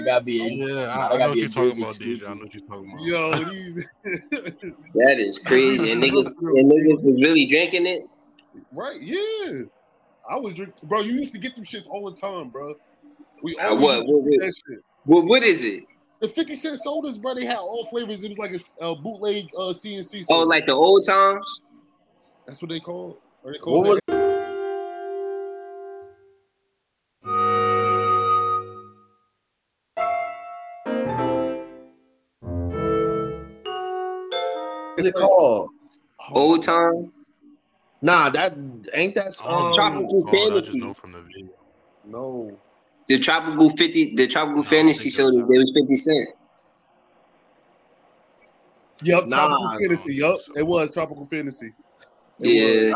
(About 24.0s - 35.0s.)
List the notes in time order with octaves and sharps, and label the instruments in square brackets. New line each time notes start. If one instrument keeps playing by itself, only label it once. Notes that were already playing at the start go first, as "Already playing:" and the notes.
[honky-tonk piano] F4 G4
[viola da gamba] G#2 F#4 A#4 [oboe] D#6
[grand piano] E5 F5 C#6 E6 C7
A#3 C4 D#4
E1 G#4 A5
C4 E4 G4 A4
[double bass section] F2
[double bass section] C#2 E3 [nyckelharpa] A4
[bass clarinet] F#4 [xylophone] G#4
[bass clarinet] A4 [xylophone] B4 C5 F5
[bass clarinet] D#4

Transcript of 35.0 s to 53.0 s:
was it like- called? Oh, Old time? Nah, that ain't that I don't um. Tropical what it's called, I just Fantasy. know from the video. No. The tropical fifty the tropical No, fantasy think that's soda, how- they was fifty cent. Yup, Nah, Tropical I Fantasy. Yup, so. it was Tropical Fantasy. It Yeah.